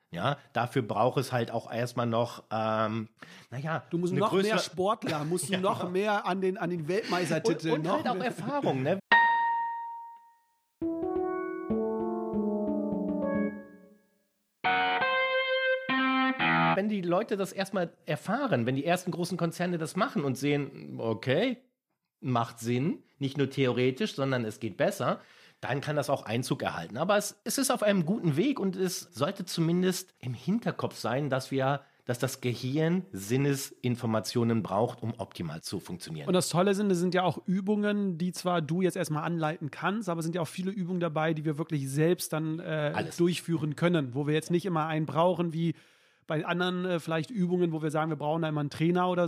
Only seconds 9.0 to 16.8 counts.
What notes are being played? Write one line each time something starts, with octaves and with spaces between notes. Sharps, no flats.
A#5
E4
F#4
F#4
A3
F4
G#3
D4
F#3
D4
C#5
G#3
A#4 F#5
C5
C4
E2